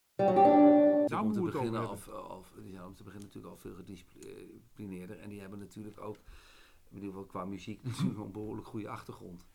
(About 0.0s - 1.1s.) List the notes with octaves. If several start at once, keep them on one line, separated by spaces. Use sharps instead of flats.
G3
F#3
G4
D4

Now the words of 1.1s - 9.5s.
Daar moeten te we het over beginnen, hebben. al, al, die zijn om te beginnen natuurlijk al veel gedisciplineerder. En die hebben natuurlijk ook, in ieder geval qua muziek, natuurlijk wel een behoorlijk goede achtergrond.